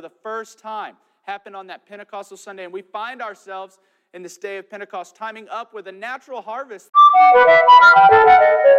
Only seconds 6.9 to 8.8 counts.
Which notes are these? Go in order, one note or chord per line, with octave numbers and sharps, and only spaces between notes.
D6
F#5
B4
E5
B5
F6
G5
A4
F#5
D#5
C#5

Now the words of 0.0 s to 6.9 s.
the first time, happened on that Pentecostal Sunday. And we find ourselves in this day of Pentecost, timing up with a natural harvest